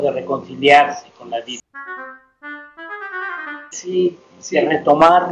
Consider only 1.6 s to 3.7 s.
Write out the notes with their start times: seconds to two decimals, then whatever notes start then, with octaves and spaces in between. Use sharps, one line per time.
1.75 C#4
1.87 F#4
1.97 C4
2.43 D4
2.78 E4
2.89 G#4
3.01 G4
3.12 F#4
3.21 G4
3.29 F4
3.38 D#4
3.46 D4